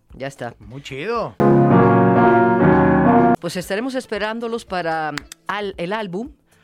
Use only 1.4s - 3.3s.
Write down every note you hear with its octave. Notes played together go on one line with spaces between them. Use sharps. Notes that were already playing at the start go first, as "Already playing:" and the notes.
Already playing: C#3 F3 G#3 B3 F4
A#2 F#3 A#3 C#4
F#3 A#3 F4 A#4
D#2 D#3 F#3 C#4 F#4
B2 A#3 F4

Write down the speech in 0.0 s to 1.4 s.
Ya está. Muy chido.